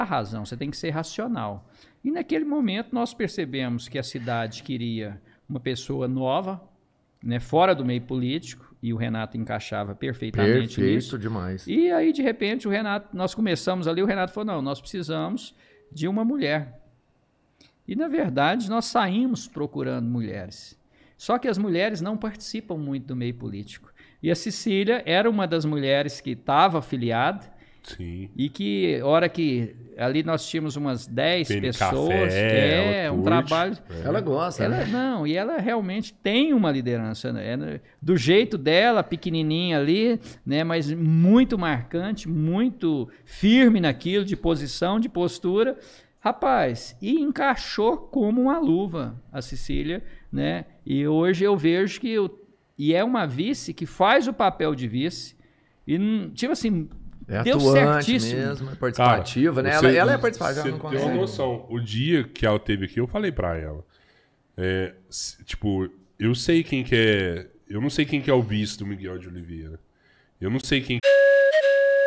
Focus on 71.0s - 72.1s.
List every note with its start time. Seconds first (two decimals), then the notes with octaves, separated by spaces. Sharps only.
71.04 C#5
71.52 D#5
71.62 C#5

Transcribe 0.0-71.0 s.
a razão, você tem que ser racional. E naquele momento nós percebemos que a cidade queria uma pessoa nova, né, fora do meio político, e o Renato encaixava perfeitamente nisso. Perfeito demais. E aí, de repente, o Renato, nós começamos ali, o Renato falou: não, nós precisamos de uma mulher. E, na verdade, nós saímos procurando mulheres. Só que as mulheres não participam muito do meio político. E a Cecília era uma das mulheres que estava afiliada Sim. e que, hora que ali nós tínhamos umas 10 Tem pessoas, café, é, um curte. trabalho. Ela gosta, Ela, né? não, e ela realmente tem uma liderança, né? É, Do jeito dela, pequenininha ali, né? Mas muito marcante, muito firme naquilo, de posição, de postura. Rapaz, e encaixou como uma luva a Cecília, né? E hoje eu vejo que eu, e é uma vice que faz o papel de vice e não- tipo assim, É deu certíssimo. mesmo, é participativa, né? você- ela, ela é participativa, Você ela não tem uma noção. O dia que ela teve aqui, eu falei pra ela. É, tipo, eu sei quem que é. Eu não sei quem que é o vice do Miguel de Oliveira. Eu não sei quem